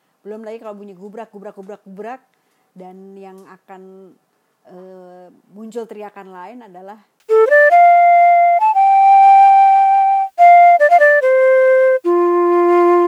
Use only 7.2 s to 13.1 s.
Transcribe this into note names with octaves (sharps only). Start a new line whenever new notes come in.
A4
C5
D5
F5
A5
G5
F5
D5
F5
D5
C5
F4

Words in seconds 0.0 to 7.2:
Belum lagi kalau bunyi gubrak gubrak gubrak gubrak. Dan yang akan e, muncul teriakan lain adalah